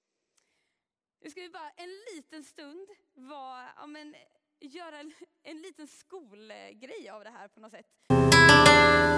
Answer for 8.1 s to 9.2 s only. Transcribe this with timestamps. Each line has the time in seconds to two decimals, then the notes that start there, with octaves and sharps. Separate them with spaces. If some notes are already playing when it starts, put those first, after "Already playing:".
Already playing: E2 C3 C4
8.32 E4
8.49 D4
8.66 D4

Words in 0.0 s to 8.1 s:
Nu ska vi bara en liten stund vara, ja, men, göra en, en liten skolgrej av det här på något sätt.